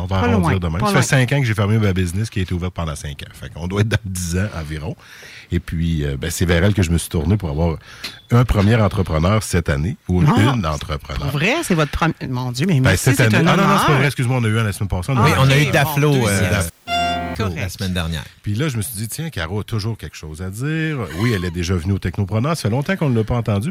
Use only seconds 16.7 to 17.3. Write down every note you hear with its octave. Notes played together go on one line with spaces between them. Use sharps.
E2 C3 F3 F5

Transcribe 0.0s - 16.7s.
On va arrondir demain. Ça loin. fait 5 ans que j'ai fermé ma business qui a été ouverte pendant 5 ans. Fait qu'on doit être dans le 10 ans environ. Et puis, euh, ben, c'est vers elle que je me suis tourné pour avoir un premier entrepreneur cette année ou Ah, une entrepreneur. Pour vrai, c'est votre premier. Mon Dieu, mais Ben, merci, cette année. un Ah non, non, c'est pas vrai. Excuse-moi, on a eu un la semaine passée. Oui, on a eu ok, Daflo bon, euh,